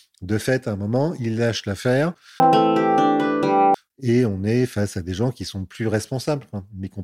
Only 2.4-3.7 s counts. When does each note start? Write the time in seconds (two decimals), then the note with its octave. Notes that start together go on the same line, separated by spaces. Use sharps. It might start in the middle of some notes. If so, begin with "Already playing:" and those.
Already playing: E3 C4 E4
2.53 A3
2.76 G4
2.98 D4
3.20 B4
3.43 G3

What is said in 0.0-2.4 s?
De fait, à un moment, il lâche l'affaire